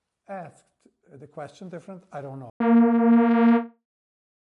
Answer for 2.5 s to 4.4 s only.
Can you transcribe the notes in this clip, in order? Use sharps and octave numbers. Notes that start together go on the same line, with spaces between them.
A#3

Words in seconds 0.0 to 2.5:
asked the question different. I don't know.